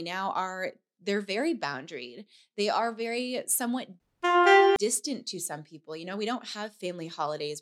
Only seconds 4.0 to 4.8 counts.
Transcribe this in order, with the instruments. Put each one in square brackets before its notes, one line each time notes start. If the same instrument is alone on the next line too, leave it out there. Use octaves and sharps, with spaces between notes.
[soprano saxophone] F4
G4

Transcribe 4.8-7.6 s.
distant to some people. You know, we don't have family holidays.